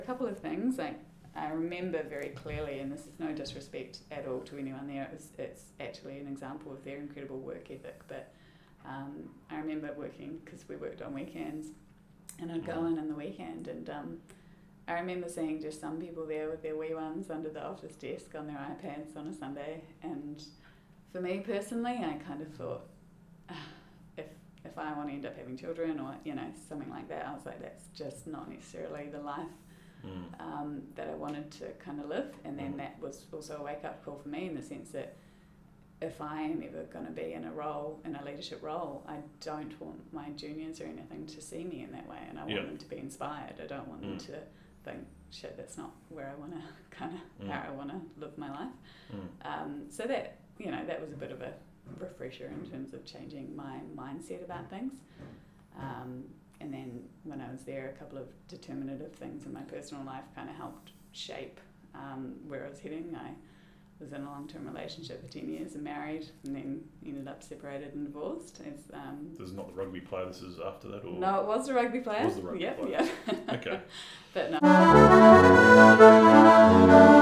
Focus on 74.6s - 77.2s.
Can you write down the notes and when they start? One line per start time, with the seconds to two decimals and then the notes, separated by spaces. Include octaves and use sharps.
74.63 F#3 D4
74.79 E4
74.86 D2
74.94 A4
75.09 A3 F#4
75.20 E4
75.31 F#2 F#4
75.43 B4
75.53 A2 B4
75.76 A3
75.99 A3 A4
76.09 E4
76.21 A2 E4
76.32 D4
76.43 A3 E4
76.66 F#2
76.88 A3 D4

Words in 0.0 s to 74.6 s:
a couple of things like I remember very clearly, and this is no disrespect at all to anyone there. It was, it's actually an example of their incredible work ethic. But um, I remember working because we worked on weekends, and I'd go Mm. in on the weekend, and um, I remember seeing just some people there with their wee ones under the office desk on their iPads on a Sunday, and for me personally, I kind of thought, "Ah, if I want to end up having children or you know something like that, I was like, that's just not necessarily the life Mm. um, that I wanted to kind of live. And then Mm. that was also a wake up call for me in the sense that if I am ever going to be in a role, in a leadership role, I don't want my juniors or anything to see me in that way. And I want Yeah. them to be inspired. I don't want them Mm. to think, shit, that's not where I want to kind of, how I want to live my life. Mm. Um, so that, you know, that was a bit of a refresher in terms of changing my mindset about things. Um, and then when I was there, a couple of determinative things in my personal life kind of helped shape um, where I was heading. I was in a long term relationship for 10 years and married, and then ended up separated and divorced. It's, um, This is not the rugby player. This is after that, or no, it was a rugby player. Was the rugby yep, player. Yep. Okay. but no,